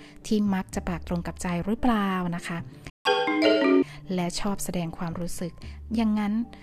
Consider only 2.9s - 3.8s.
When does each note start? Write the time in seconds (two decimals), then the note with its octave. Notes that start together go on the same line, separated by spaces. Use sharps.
3.05 G#4 B4 G5 A5 C#6
3.27 D#4
3.42 G#4 A4 C#5 D#5 E5
3.61 C#4 F#4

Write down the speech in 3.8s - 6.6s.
และชอบแสดงความรู้สึกอย่างนั้น